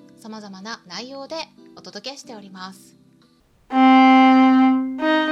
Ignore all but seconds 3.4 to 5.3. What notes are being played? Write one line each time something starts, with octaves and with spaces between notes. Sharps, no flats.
C4
D#4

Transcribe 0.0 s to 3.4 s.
様々な内容でお届けしております。